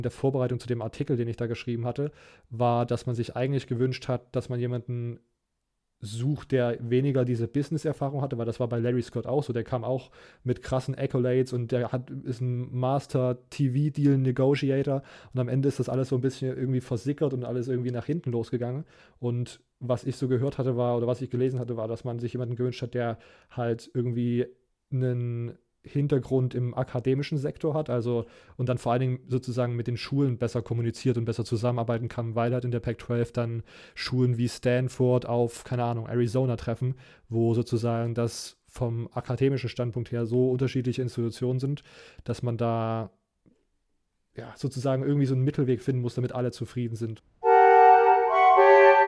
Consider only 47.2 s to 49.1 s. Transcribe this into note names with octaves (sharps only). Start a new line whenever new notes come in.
G4 A#4 F#5 A5
E5 F#5 C6 C#6
G4 C#5 A5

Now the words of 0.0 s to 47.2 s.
in der Vorbereitung zu dem Artikel, den ich da geschrieben hatte, war, dass man sich eigentlich gewünscht hat, dass man jemanden sucht, der weniger diese Business-Erfahrung hatte, weil das war bei Larry Scott auch so. Der kam auch mit krassen Accolades und der hat, ist ein Master-TV-Deal-Negotiator und am Ende ist das alles so ein bisschen irgendwie versickert und alles irgendwie nach hinten losgegangen. Und was ich so gehört hatte, war, oder was ich gelesen hatte, war, dass man sich jemanden gewünscht hat, der halt irgendwie einen Hintergrund im akademischen Sektor hat, also und dann vor allen Dingen sozusagen mit den Schulen besser kommuniziert und besser zusammenarbeiten kann, weil halt in der Pac-12 dann Schulen wie Stanford auf, keine Ahnung, Arizona treffen, wo sozusagen das vom akademischen Standpunkt her so unterschiedliche Institutionen sind, dass man da ja sozusagen irgendwie so einen Mittelweg finden muss, damit alle zufrieden sind